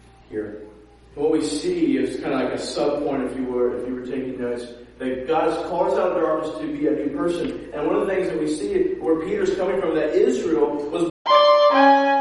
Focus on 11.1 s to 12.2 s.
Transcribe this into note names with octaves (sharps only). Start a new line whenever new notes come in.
D5 C6
C#4 G#5